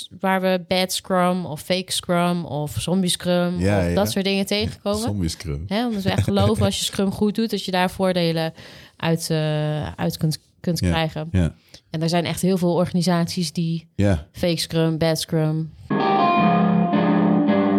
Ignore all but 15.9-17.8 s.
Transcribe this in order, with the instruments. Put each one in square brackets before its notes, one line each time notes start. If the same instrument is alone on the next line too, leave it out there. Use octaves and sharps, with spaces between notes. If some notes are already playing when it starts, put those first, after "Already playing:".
Already playing: [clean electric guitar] C2 C3 D#3 G#3
G4
F4
G#2 F3 G#3
G#2 F3 G#3 D4
G#2 G3 D4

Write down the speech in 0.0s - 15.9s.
waar we bad Scrum of fake Scrum of zombie Scrum Ja, of ja. dat soort dingen tegenkomen. zombie Scrum. Hè, omdat we echt geloven als je Scrum goed doet, dat je daar voordelen uit, eh, uit kunt, kunt Ja. krijgen. Ja, En er zijn echt heel veel organisaties die ja, fake Scrum, bad Scrum,